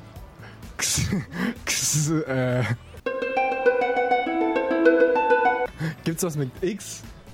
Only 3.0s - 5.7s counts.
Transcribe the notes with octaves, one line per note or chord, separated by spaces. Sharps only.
C5
C5
G5
C5
B4
F#5
F#5
F#5
E4
A4
C5
E4
B4
B4
A5
B4
F#5